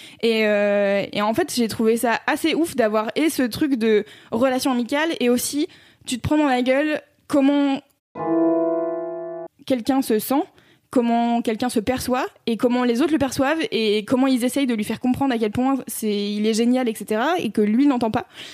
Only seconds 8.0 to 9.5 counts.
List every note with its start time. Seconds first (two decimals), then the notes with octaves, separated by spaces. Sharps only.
8.15 E3 F4 B4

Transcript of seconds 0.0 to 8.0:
Et, et en fait j'ai trouvé ça assez ouf d'avoir et ce truc de relation amicale et aussi tu te prends dans la gueule comment